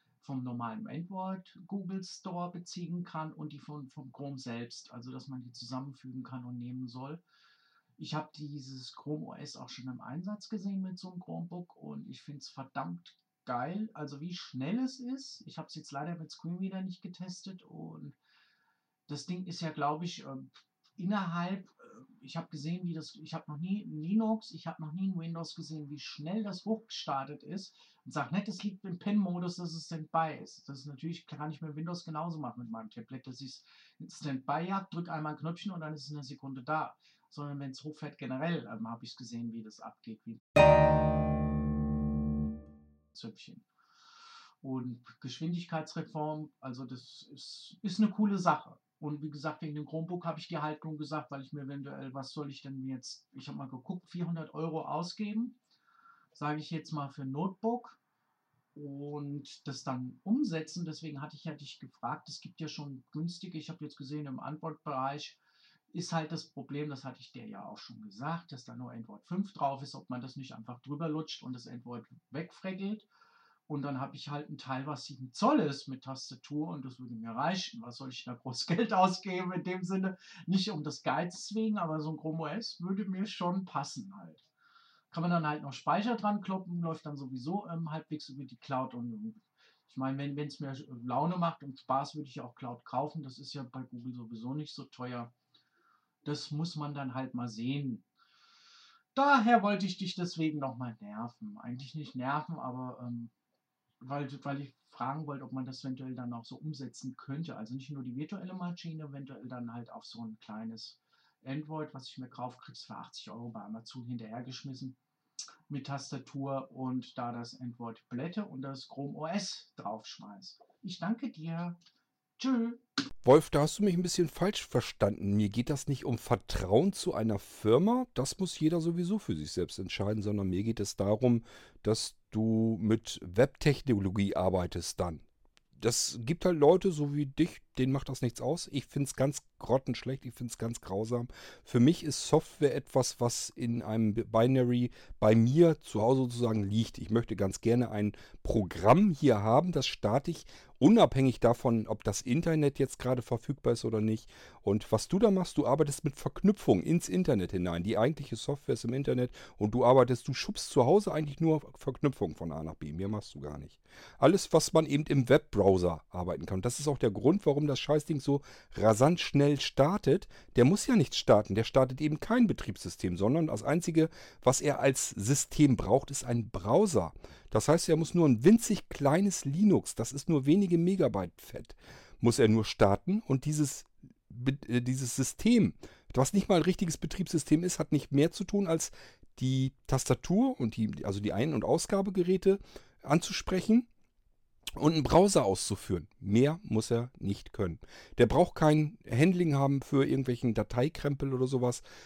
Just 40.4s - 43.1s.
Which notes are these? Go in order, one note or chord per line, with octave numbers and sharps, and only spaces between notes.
D2 D#3 D5 D#5 G5 A#5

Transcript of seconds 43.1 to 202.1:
Zöpfchen. Und Geschwindigkeitsreform, also das ist, ist eine coole Sache. Und wie gesagt, wegen dem Chromebook habe ich die Haltung gesagt, weil ich mir eventuell, was soll ich denn jetzt, ich habe mal geguckt, 400 Euro ausgeben, sage ich jetzt mal für ein Notebook und das dann umsetzen. Deswegen hatte ich ja dich gefragt, es gibt ja schon günstige, ich habe jetzt gesehen im Antwortbereich, ist halt das Problem, das hatte ich dir ja auch schon gesagt, dass da nur Android 5 drauf ist, ob man das nicht einfach drüber lutscht und das Android wegfreckelt. Und dann habe ich halt ein Teil, was 7 Zoll ist mit Tastatur und das würde mir reichen. Was soll ich da groß Geld ausgeben in dem Sinne? Nicht um das Geiz wegen, aber so ein Chrome OS würde mir schon passen halt. Kann man dann halt noch Speicher dran kloppen, läuft dann sowieso ähm, halbwegs über die Cloud und ich meine, wenn es mir Laune macht und Spaß, würde ich auch Cloud kaufen. Das ist ja bei Google sowieso nicht so teuer. Das muss man dann halt mal sehen. Daher wollte ich dich deswegen nochmal nerven. Eigentlich nicht nerven, aber ähm, weil, weil ich fragen wollte, ob man das eventuell dann auch so umsetzen könnte. Also nicht nur die virtuelle Maschine, eventuell dann halt auf so ein kleines Android, was ich mir kaufe, kriegst für 80 Euro bei Amazon hinterhergeschmissen mit Tastatur und da das Android blätte und das Chrome OS draufschmeiß. Ich danke dir. Tschüss. Wolf, da hast du mich ein bisschen falsch verstanden. Mir geht das nicht um Vertrauen zu einer Firma. Das muss jeder sowieso für sich selbst entscheiden, sondern mir geht es darum, dass du mit Webtechnologie arbeitest dann. Das gibt halt Leute so wie dich, denen macht das nichts aus. Ich finde es ganz grottenschlecht, ich finde es ganz grausam. Für mich ist Software etwas, was in einem Binary bei mir zu Hause sozusagen liegt. Ich möchte ganz gerne ein Programm hier haben, das starte ich unabhängig davon, ob das Internet jetzt gerade verfügbar ist oder nicht. Und was du da machst, du arbeitest mit Verknüpfung ins Internet hinein. Die eigentliche Software ist im Internet und du arbeitest, du schubst zu Hause eigentlich nur Verknüpfung von A nach B. Mehr machst du gar nicht. Alles, was man eben im Webbrowser arbeiten kann. Das ist auch der Grund, warum das Scheißding so rasant schnell startet, der muss ja nicht starten. Der startet eben kein Betriebssystem, sondern das Einzige, was er als System braucht, ist ein Browser. Das heißt, er muss nur ein winzig kleines Linux, das ist nur wenige Megabyte fett, muss er nur starten und dieses äh, dieses System, was nicht mal ein richtiges Betriebssystem ist, hat nicht mehr zu tun, als die Tastatur und die, also die Ein- und Ausgabegeräte anzusprechen und einen Browser auszuführen. Mehr muss er nicht können. Der braucht kein Handling haben für irgendwelchen Dateikrempel oder sowas.